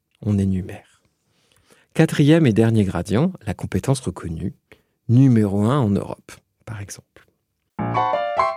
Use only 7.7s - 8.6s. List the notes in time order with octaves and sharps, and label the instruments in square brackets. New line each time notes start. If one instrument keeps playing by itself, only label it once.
[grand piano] A#1
C5 F#5 A5 B5 C#6
D5 F5
E5 G5 C6 C#6